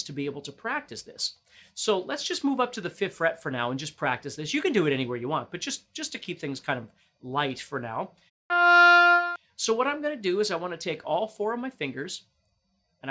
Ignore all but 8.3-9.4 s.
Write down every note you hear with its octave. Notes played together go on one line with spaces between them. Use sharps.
F4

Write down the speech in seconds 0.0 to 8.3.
to be able to practice this. So let's just move up to the fifth fret for now and just practice this. You can do it anywhere you want, but just just to keep things kind of light for now.